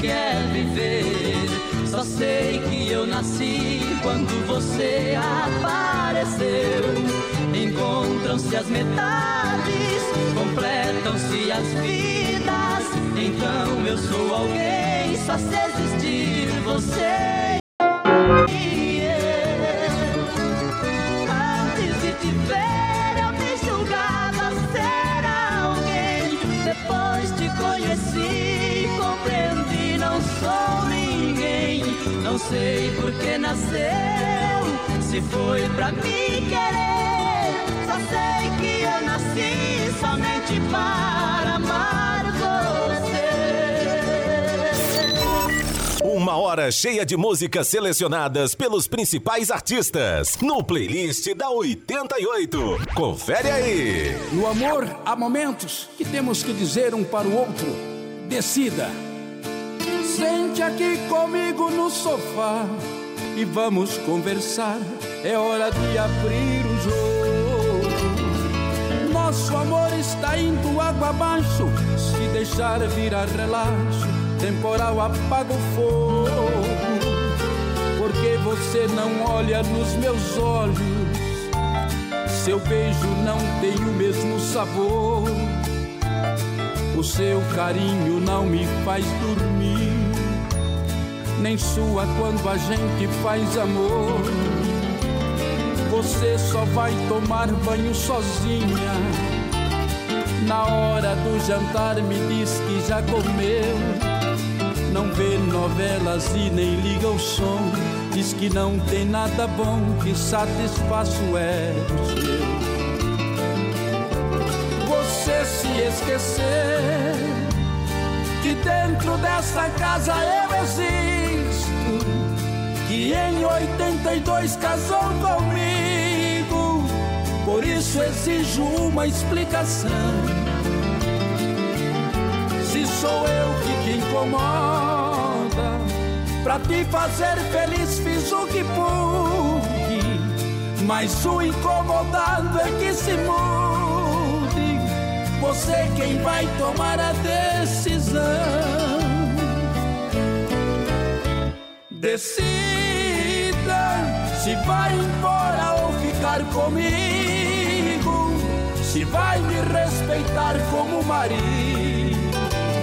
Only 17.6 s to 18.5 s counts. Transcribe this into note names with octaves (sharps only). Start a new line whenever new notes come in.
F4
C2 F#3
G#1 C5 D#6